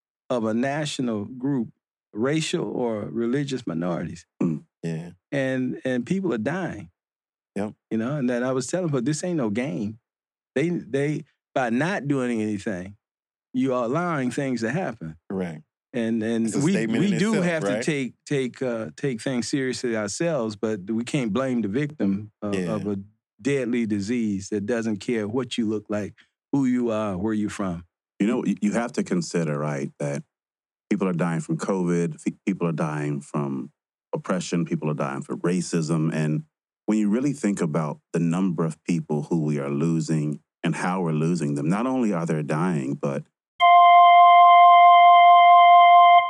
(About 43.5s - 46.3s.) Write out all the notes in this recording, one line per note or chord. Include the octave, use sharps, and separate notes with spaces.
F5 C6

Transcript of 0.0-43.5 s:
of a national group, racial or religious minorities Yeah. and and people are dying. Yep. You know, and that I was telling her this ain't no game. They they by not doing anything, you are allowing things to happen. Correct. And and we we do itself, have right? to take take uh, take things seriously ourselves, but we can't blame the victim of, Yeah. of a deadly disease that doesn't care what you look like, who you are, where you're from. You know, you have to consider, right, that people are dying from COVID, people are dying from oppression, people are dying from racism, and when you really think about the number of people who we are losing and how we're losing them, not only are they dying, but